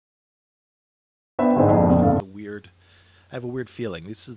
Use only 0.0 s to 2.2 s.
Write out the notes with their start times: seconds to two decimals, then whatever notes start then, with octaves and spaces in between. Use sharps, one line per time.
1.39 B3 D4 B4 C5 E5 G5
1.56 G1 G#2 C4 D#5 G#5
1.69 A#1 F2
1.89 A#1 C3
2.02 G2 C#3 A4 F5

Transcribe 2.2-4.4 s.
a weird. I have a weird feeling. This is